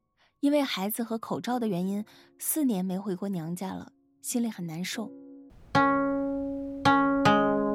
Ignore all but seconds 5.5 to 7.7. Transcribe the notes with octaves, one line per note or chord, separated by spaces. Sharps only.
C#4
C#4
G#3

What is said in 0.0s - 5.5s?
因为孩子和口罩的原因，四年没回过娘家了，心里很难受。